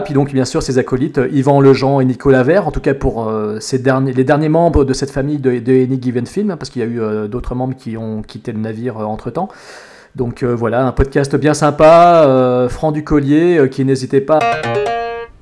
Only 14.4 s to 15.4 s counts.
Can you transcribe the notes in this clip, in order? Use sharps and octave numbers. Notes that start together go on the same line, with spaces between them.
A#3
D#3
A#2
G#3
A#3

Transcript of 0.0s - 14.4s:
Puis donc, bien sûr, ses acolytes euh, Yvan Lejean et Nicolas Vert. En tout cas, pour euh, ces derniers, les derniers membres de cette famille de, de Any Film, hein, parce qu'il y a eu d'autres membres qui ont quitté le navire entre temps. Donc euh, voilà, un podcast bien sympa, euh, franc du collier, euh, qui n'hésitait pas